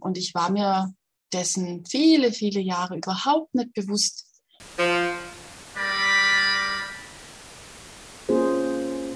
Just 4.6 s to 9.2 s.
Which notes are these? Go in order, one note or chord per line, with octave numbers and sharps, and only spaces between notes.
F3
G3 A#4 D5 B5
A#3 C#4 F4 G#4 C5